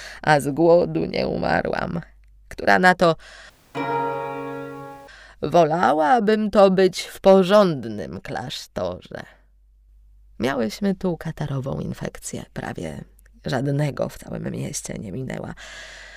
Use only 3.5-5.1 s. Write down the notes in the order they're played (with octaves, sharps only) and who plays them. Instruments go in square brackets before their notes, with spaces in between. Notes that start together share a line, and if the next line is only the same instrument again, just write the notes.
[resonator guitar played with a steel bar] C#3 A#4 [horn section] C#4